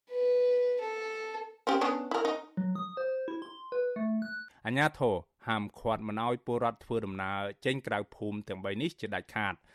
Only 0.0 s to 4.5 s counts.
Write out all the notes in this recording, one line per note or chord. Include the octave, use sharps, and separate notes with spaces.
B4
A4
C4 C#4 G4
B3 C#4 D4
E4 A#4
D#4
F#3
D#6
C5
E4
C6
B4
A3
F#6